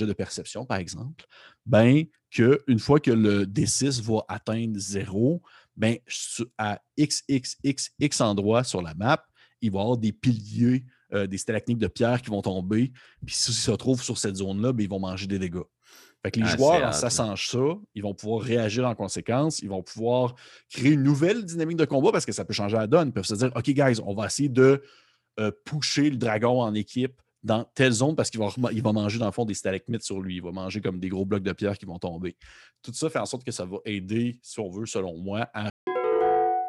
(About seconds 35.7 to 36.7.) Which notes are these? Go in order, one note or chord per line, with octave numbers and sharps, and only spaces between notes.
F#4
B4
A4
F4
F#5